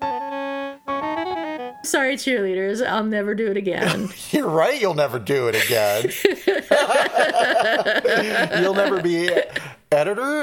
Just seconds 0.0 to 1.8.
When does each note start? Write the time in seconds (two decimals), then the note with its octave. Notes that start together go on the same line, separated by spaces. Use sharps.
0.02 C#4 A5
0.11 B3
0.20 C#4
0.30 C#4
0.88 C#4 C#6
1.01 D#4 A5
1.16 E4 G#5
1.25 F#4
1.31 E4 G#5
1.45 D#4
1.58 B3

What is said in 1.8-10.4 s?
sorry, cheerleaders. I'll never do it again. You're right, you'll never do it again. you'll never be editor,